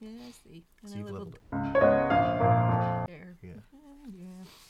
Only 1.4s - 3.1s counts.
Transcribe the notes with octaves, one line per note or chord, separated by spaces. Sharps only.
C#2
C#5
C#3 G#3 B3 D#5
A#1 F5
A#2 F3 A#3
F2